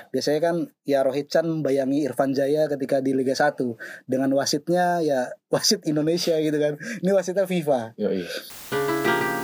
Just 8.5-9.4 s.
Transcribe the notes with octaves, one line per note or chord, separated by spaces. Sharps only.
C#3 D4
E4
F3 A#3 G4
G4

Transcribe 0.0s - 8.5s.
Biasanya kan ya Rohit Chan membayangi Irfan Jaya ketika di Liga 1 dengan wasitnya ya wasit Indonesia gitu kan. Ini wasitnya FIFA. Yoi.